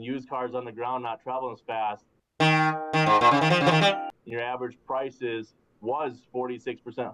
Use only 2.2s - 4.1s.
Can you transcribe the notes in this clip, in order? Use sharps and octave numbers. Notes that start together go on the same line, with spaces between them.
D#3
D#3
G#2
A#2
C#3
D#3
F3
C#3
F3
D#3
G3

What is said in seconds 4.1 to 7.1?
And your average prices was 46%